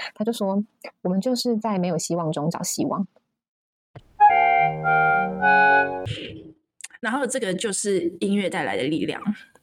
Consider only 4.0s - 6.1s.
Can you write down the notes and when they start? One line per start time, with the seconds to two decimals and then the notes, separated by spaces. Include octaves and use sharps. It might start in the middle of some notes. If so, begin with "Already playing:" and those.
4.20 G#5
4.27 D#2 F5 G5
4.55 D#3
4.84 D#2 F5 G5
5.13 F#3
5.41 C#3 F#5 G#5
5.70 F#2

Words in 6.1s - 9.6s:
然后这个就是音乐带来的力量。